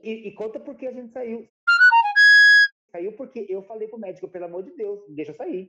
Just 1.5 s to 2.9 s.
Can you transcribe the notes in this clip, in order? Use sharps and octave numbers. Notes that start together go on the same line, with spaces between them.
F6
F#6
A#5
G#5
G#6